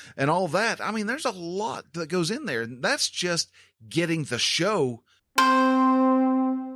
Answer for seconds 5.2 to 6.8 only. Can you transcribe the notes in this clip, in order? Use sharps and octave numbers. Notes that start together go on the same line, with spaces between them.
C4 C5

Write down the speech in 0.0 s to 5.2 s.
and all that. I mean, there's a lot that goes in there. And that's just getting the show